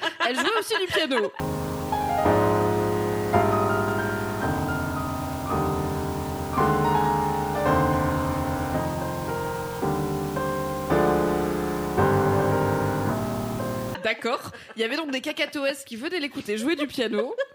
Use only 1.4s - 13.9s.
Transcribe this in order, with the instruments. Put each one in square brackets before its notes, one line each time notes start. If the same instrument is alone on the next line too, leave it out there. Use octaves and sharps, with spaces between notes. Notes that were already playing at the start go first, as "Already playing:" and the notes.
Already playing: [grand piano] F1 D#2 D#3 G#3 C5
G#5
G5
F5
D#5
A#1 G#2 F3 G#3 D5
A#1 G#2 G3 F5
D#6
F6
F6
G6
F6
F1 D#2 D3 G6
F6
D#6
D6
F1 D#2 D3 G3 D#6
D6
D#2 D3 G#3 C6
A#5
G#5
A#5
D5
F1 D#2 D3 C5
F1 F2 D#3 D#5
C5
A#4
D#2 D3 G3
C5
D2 D3 F3 G#3 D5
G#1 G2 D3 G3 C5
C5
D5
C5
A#4
A#1 A#2 G3
C5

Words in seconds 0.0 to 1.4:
Elle jouait aussi du piano.